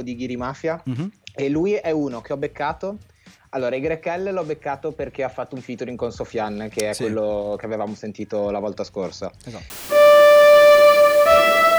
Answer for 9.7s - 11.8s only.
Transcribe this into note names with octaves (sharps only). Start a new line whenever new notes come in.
D5
E5